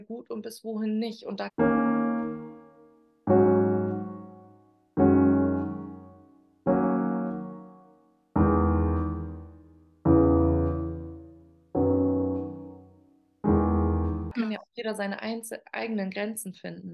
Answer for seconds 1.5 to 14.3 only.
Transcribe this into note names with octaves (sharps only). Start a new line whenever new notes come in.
D#3 A#3 C#4
G#2 F#3 C#4 F#4
F#2 D#3 G#3 C#4 F#4
D#3 F#3 A#3 C#4 F#4
E2 D#3 G#3 D#4
E2 C#3 E3
F#2 D#3 F#3 B3
E2 D#3 G#3